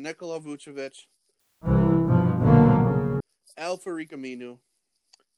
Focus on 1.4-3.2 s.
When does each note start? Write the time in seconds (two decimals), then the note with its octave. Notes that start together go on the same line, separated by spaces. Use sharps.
1.65 C2 E3
2.06 G2 B2 F3
2.39 A#1 B2 D3 F#3 A#3
2.83 C#3